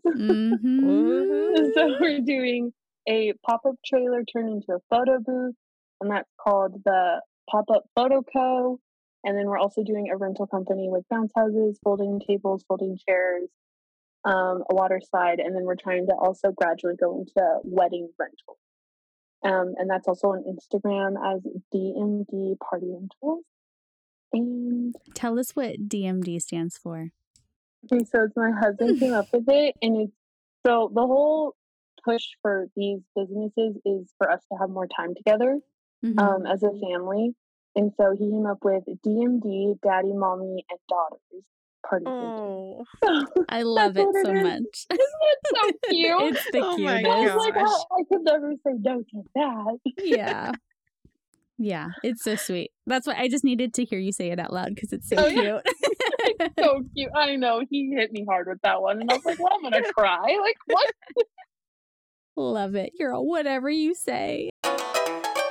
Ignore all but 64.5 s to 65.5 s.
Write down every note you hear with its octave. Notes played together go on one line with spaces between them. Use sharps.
E3 B3 C#4 F4
A3 B3
G4 B4 D#5 E5
E3
A4 G#5
C#5 D5 G5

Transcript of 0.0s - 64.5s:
Mhm. So we're doing a pop-up trailer turned into a photo booth, and that's called the Pop-Up Photo Co. And then we're also doing a rental company with bounce houses, folding tables, folding chairs, um, a water slide, and then we're trying to also gradually go into wedding rental. Um, and that's also on Instagram as DMD Party Rentals. And Tell us what DMD stands for. Okay, so it's my husband came up with it, and it's so the whole push for these businesses is for us to have more time together Mhm. um, as a family. And so he came up with DMD, Daddy, Mommy, and Daughters Party Oh, Center. I love it what it so is. much. it's so cute. it's the Oh my I cutest. was like, gosh. I, I could never say no to that. Yeah. Yeah, it's so sweet. That's why I just needed to hear you say it out loud because it's so Oh, yeah. cute. so cute. I know he hit me hard with that one, and I was like, "Well, I'm gonna cry." Like what? Love it. You're all whatever you say.